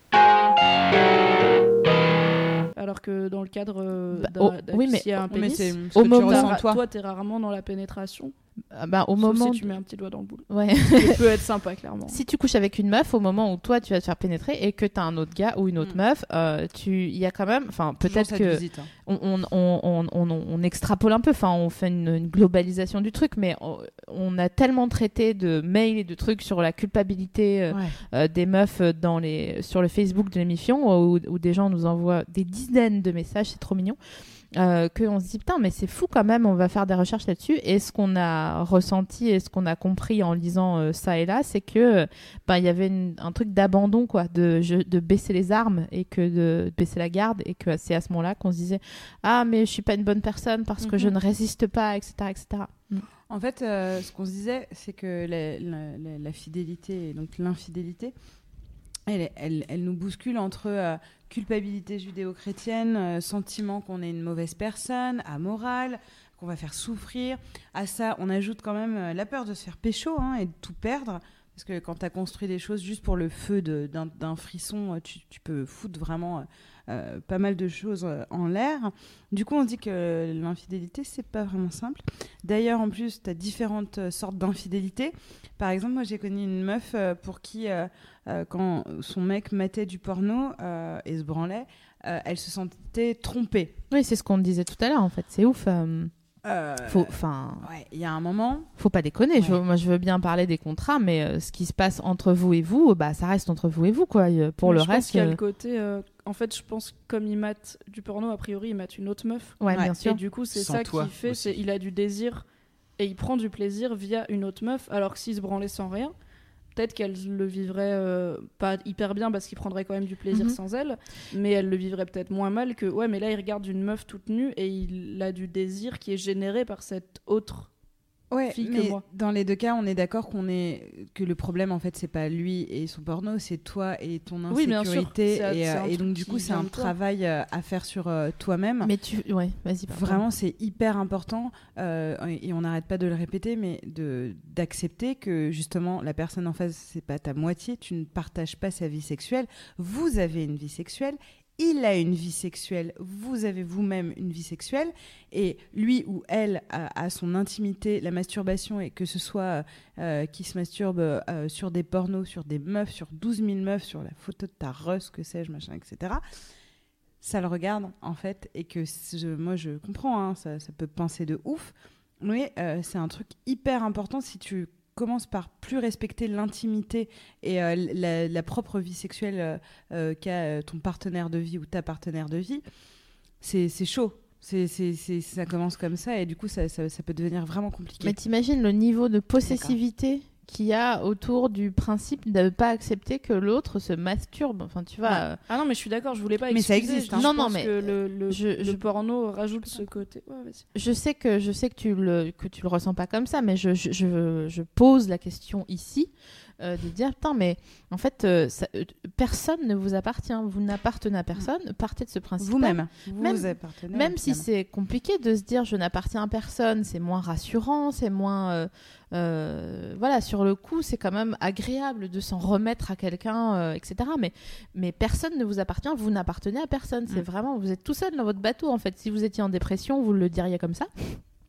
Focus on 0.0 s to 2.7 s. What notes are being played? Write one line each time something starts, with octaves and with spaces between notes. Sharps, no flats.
G#3 F#4 C5 G#5
F#2 F5
F#3 G3 D#4 E4 G4 A4 F#5
A#2
E3 B4 D#5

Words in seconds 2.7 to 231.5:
Alors que dans le cadre euh, Bah, d'un- oh, d'un- oui, mais- y a un Mais pénis, c'est ce Au que tu moment- toi, t'es rarement dans la pénétration. Ah, bah, au Sauf moment, si tu mets un petit doigt dans le boule. ouais. Qui peut être sympa, clairement. si tu couches avec une meuf au moment où toi tu vas te faire pénétrer et que t'as un autre gars ou une autre Mm. meuf, euh, tu, il y a quand même, enfin peut-être que visite, hein. on, on, on, on, on, on extrapole un peu, enfin on fait une, une globalisation du truc, mais on, a tellement traité de mails et de trucs sur la culpabilité euh, Ouais. euh, des meufs dans les, sur le Facebook de l'émission où, où des gens nous envoient des dizaines de messages, c'est trop mignon. Euh, qu'on se dit putain mais c'est fou quand même on va faire des recherches là-dessus et ce qu'on a ressenti et ce qu'on a compris en lisant euh, ça et là c'est que ben il y avait une- un truc d'abandon quoi de de baisser les armes et que de baisser la garde et que c'est à ce moment-là qu'on se disait ah mais je suis pas une bonne personne parce que Mhm. je ne résiste pas etc etc Mm. En fait, euh, ce qu'on se disait, c'est que la, la- la- la fidélité et donc l'infidélité, elle, elle, elle nous bouscule entre euh, culpabilité judéo-chrétienne, euh, sentiment qu'on est une mauvaise personne, amorale, qu'on va faire souffrir. À ça, on ajoute quand même euh, la peur de se faire pécho hein, et de tout perdre. Parce que quand tu as construit des choses juste pour le feu d'un frisson, euh, tu, peux foutre vraiment euh, euh, pas mal de choses en l'air. Du coup, on dit que l'infidélité, c'est pas vraiment simple. D'ailleurs, en plus, tu as différentes sortes d'infidélité. Par exemple, moi, j'ai connu une meuf pour qui, quand son mec matait du porno et se branlait, elle se sentait trompée. oui c'est ce qu'on disait tout à l'heure en fait c'est ouf euh, faut enfin Ouais, il y a un moment. faut pas déconner. Je, moi, je veux bien parler des contrats, mais euh, ce qui se passe entre vous et vous, bah, ça reste entre vous et vous, quoi. Euh, Pour Mais le je pense reste, qu'il y a euh, le côté. euh, en fait, je pense que comme il mate du porno, a priori, il mate une autre meuf. ouais, Ouais, bien Et sûr. du coup, c'est Sans ça qu'il fait, aussi. c'est il a du désir et il prend du plaisir via une autre meuf, alors que s'il se branlait sans rien, peut-être qu'elle le vivrait euh, pas hyper bien parce qu'il prendrait quand même du plaisir Mhm. sans elle, mais elle le vivrait peut-être moins mal que ouais, mais là il regarde une meuf toute nue et il a du désir qui est généré par cette autre. Ouais, fille que mais moi. dans les deux cas, on est d'accord qu'on est que le problème en fait, c'est pas lui et son porno, c'est toi et ton Oui, bien sûr. insécurité. Et, euh, un et donc du coup, c'est un toi. travail euh, à faire sur euh, toi-même. Mais tu, ouais, vas-y. Vraiment, c'est hyper important euh, et on n'arrête pas de le répéter, mais de d'accepter que justement la personne en face c'est pas ta moitié, tu ne partages pas sa vie sexuelle. Vous avez une vie sexuelle. Il a une vie sexuelle, vous avez vous-même une vie sexuelle, et lui ou elle a, son intimité, la masturbation, et que ce soit euh, qui se masturbe euh, sur des pornos, sur des meufs, sur 12 000 meufs, sur la photo de ta Russ, que sais-je, machin, etc ça le regarde en fait et que moi je comprends hein, ça, ça peut penser de ouf mais euh, c'est un truc hyper important si tu commences par plus respecter l'intimité et euh, la, la propre vie sexuelle euh, euh, qu'a ton partenaire de vie ou ta partenaire de vie c'est chaud. C'est- ça commence comme ça et du coup ça, ça, ça peut devenir vraiment compliqué. Mais t'imagines le niveau de possessivité qu'il y a autour du principe de ne pas accepter que l'autre se masturbe. Enfin, tu vois. Ouais. euh, Ah non, mais je suis d'accord, je voulais pas Mais ça existe, je- hein. je Non, non, pense mais, que le, le, je- le je- porno rajoute ce côté. Ouais. Je sais que je sais que tu le que tu le ressens pas comme ça, mais je je, je, je pose la question ici euh, de dire putain mais en fait euh, ça- euh, personne ne vous appartient, vous n'appartenez à personne, partez de ce principe. vous-même vous Même- appartenez Même si c'est compliqué de se dire je n'appartiens à personne, c'est moins rassurant, c'est moins voilà sur le coup c'est quand même agréable de s'en remettre à quelqu'un, etc. Mais mais personne ne vous appartient, vous n'appartenez à personne. C'est Mm. vraiment vous êtes tout seul dans votre bateau en fait. Si vous étiez en dépression, vous le diriez comme ça.